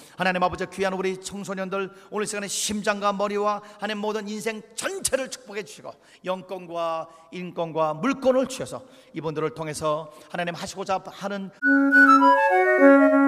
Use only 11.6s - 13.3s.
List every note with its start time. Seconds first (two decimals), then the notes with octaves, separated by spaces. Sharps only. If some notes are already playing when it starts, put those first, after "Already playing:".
11.62 C#4 F#6
11.92 C#4 F#6
12.06 E6
12.21 C#5 B5
12.36 A5
12.50 F#4 F#5
12.66 D#5
12.80 C#4 C#5
13.00 D#5
13.09 C#4